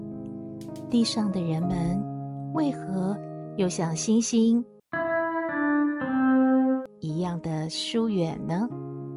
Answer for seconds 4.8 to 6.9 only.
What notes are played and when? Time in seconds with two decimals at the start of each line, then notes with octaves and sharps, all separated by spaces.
4.93 E4
5.49 D4
6.01 C4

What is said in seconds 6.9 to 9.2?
一样的疏远呢？